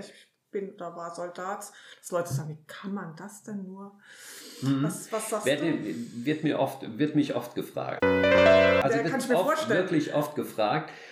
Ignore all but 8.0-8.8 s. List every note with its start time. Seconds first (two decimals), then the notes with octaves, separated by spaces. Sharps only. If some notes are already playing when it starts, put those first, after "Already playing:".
8.02 F#2 B4
8.24 D5
8.32 C5
8.35 F#2 D5
8.46 E5